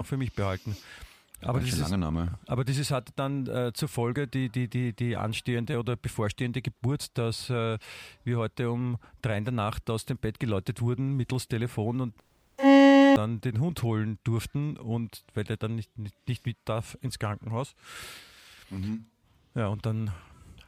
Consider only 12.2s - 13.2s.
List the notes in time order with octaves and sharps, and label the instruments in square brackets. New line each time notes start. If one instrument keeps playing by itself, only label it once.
[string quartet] C#4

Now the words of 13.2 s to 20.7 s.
dann den Hund holen durften und weil der dann nicht, nicht, nicht mit darf ins Krankenhaus. Ja, und dann